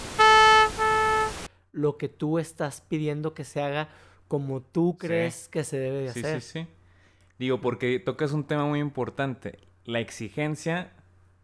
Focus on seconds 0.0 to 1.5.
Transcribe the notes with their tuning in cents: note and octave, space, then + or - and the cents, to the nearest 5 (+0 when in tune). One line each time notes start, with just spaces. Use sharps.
A4 -15
A4 -15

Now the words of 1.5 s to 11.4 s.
lo que tú estás pidiendo que se haga como tú Sí. crees que se debe de Sí, hacer. sí, sí. Digo, porque tocas un tema muy importante. La exigencia,